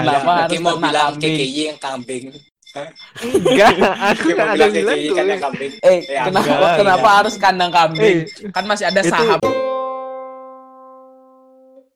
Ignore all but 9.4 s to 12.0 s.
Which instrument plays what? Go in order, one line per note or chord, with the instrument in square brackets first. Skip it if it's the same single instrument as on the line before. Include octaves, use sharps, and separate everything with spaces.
[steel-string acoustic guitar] C4 C5